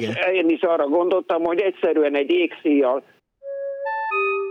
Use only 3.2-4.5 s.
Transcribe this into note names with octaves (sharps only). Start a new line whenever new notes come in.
C#5
A5
G4 D#6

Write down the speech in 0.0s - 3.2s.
és én is arra gondoltam, hogy egyszerűen egy égszíjjal,